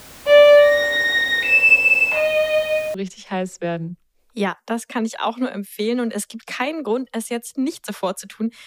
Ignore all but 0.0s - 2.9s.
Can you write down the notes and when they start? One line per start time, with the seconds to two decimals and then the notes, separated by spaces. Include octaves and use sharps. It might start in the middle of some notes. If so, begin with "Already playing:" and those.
0.26 D5
0.62 A#6
1.45 E7
2.15 D#5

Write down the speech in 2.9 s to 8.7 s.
richtig heiß werden. Ja, das kann ich auch nur empfehlen und es gibt keinen Grund, es jetzt nicht sofort zu tun,